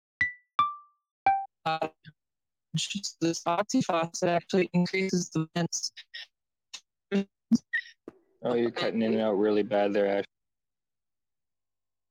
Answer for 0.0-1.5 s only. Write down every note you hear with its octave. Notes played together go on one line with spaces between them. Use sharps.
B6
D6
G5